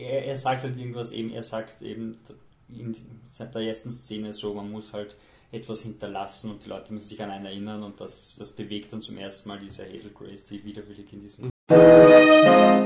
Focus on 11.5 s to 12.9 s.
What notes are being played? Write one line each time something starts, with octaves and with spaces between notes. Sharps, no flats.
B2 D#3 E3 G#4 D#5
D#3 D#5
F3 G#3 C4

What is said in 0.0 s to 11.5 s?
Er, er sagt halt irgendwas eben, er sagt eben, in, der ersten Szene so, man muss halt etwas hinterlassen und die Leute müssen sich an einen erinnern und das, das bewegt dann zum ersten Mal diese Hazel Grace, die widerwillig in diesen mhm.